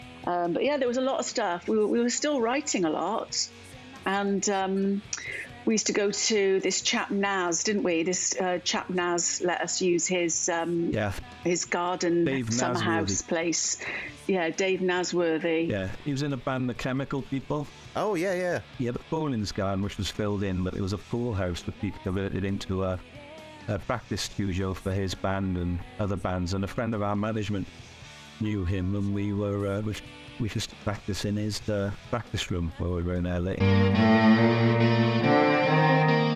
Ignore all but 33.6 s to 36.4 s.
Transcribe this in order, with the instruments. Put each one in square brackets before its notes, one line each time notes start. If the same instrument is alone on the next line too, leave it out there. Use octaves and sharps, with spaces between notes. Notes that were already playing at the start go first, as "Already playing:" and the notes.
Already playing: [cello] G2 [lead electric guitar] A#3
[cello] A2 [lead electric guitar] A3
[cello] A#2
[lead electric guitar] A3
[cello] D3 [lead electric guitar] C4
[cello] D#3
[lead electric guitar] A#3